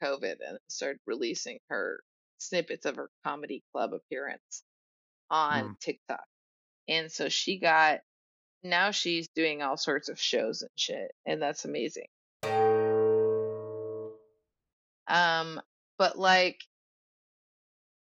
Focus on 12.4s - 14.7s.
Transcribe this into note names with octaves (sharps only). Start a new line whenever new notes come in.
A2 D#4 A#4 G5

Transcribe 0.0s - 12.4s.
COVID and started releasing her snippets of her comedy club appearance on Hmm. TikTok. And so she got now she's doing all sorts of shows and shit, and that's amazing.